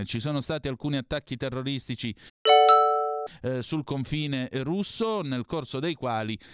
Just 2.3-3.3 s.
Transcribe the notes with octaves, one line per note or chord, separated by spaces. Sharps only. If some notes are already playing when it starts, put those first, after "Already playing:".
A4 D5 F#5
E6